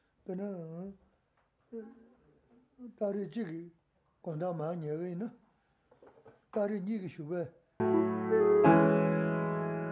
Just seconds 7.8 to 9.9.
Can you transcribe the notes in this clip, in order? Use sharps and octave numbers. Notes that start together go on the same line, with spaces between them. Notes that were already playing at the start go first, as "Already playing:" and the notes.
Already playing: A2 F#3 A3
E4
A4
G#4
E3 G#3 C#4 E4